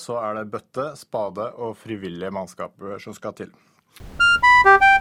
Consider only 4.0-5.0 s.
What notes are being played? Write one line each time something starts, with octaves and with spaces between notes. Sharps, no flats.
F6
B5
G4
G5